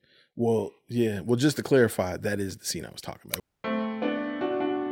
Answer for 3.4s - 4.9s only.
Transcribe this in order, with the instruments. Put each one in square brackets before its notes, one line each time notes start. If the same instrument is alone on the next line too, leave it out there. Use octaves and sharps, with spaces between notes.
[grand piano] A3 C4
B3 D4
D4 F#4
D4 F#4